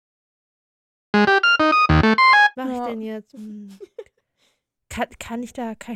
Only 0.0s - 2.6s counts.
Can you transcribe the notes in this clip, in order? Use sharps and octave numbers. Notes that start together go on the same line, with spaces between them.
G#3
G4
F6
D#4
D#6
D#2
A3
C6
G#5